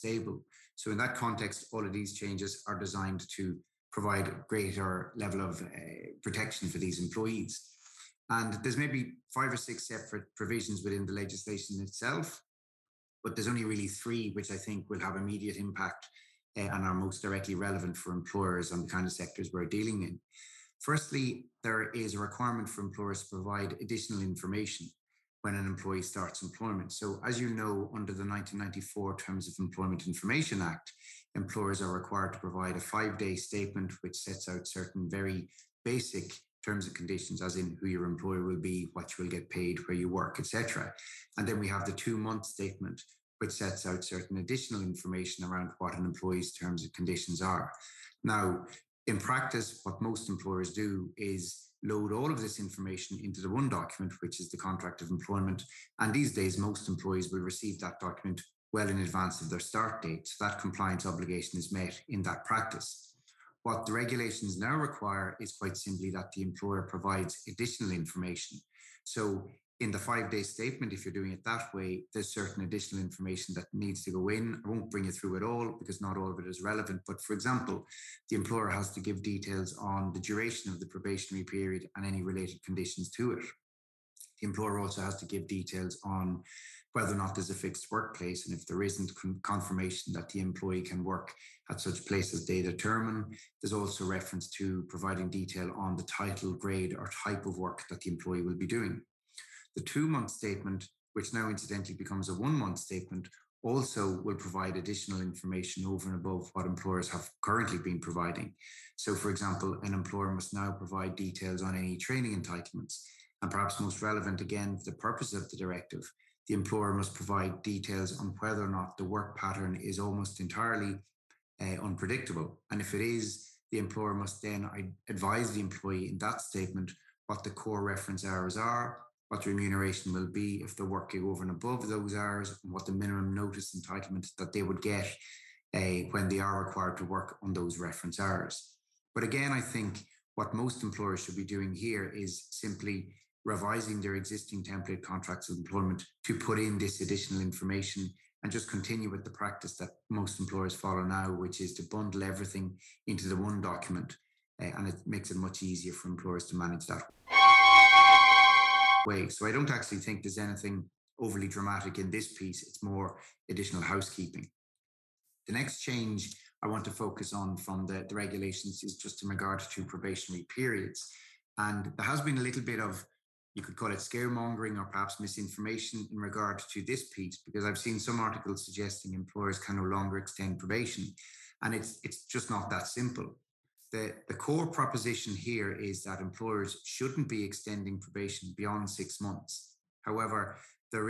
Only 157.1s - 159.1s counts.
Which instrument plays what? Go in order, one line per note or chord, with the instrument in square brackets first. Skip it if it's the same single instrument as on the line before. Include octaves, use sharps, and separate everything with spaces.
[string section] G5 C6 C#6